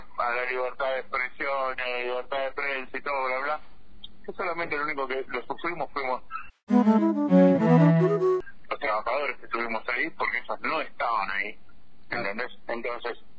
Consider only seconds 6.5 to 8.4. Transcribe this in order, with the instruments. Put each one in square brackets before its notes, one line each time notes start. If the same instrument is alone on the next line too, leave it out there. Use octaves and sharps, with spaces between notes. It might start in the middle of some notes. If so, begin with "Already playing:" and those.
[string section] G#3 [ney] B3
[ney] A3
E4
D4
[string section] F#3 [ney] C#4
[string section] E3 [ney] A3
[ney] B3
D4
F#4
G#4
F#4